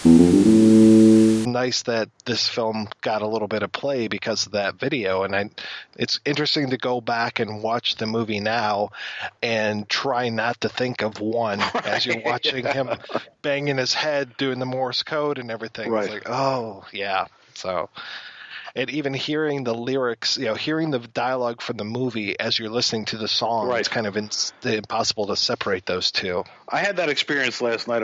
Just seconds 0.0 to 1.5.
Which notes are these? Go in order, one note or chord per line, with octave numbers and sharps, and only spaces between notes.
E2
F2
G2
A2